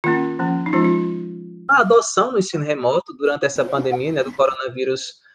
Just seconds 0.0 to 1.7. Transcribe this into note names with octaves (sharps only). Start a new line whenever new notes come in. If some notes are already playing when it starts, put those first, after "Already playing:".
D#3 A#3 C#4 F4
F3 A#3 C#4
D#4
F3 G#3 C#4 F4
F4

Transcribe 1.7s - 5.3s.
a adoção no ensino remoto durante essa pandemia né, do coronavírus